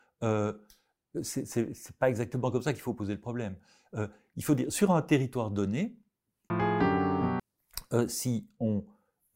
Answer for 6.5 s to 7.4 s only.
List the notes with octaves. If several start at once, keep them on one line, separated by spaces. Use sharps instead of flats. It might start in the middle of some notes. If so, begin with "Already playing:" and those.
Already playing: A2 F3
G#4
F#2 D3 F#3 G4
B2 F#3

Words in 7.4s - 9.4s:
euh, si on